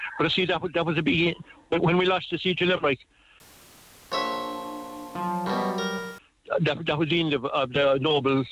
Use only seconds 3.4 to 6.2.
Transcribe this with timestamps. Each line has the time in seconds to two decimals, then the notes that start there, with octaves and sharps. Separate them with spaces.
4.12 A#1 D4 C#5 E5
5.15 F3 F#3
5.46 F#2 B2 G3
5.78 A#4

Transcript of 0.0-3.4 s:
but, see, that was, that was the beginning. When we lost the siege of Limerick,